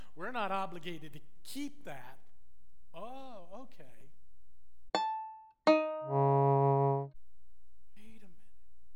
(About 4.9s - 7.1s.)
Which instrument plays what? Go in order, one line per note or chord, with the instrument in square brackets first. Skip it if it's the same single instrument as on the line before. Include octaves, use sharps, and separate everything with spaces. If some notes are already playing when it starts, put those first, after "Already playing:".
[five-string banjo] A5
D#4
[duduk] C#3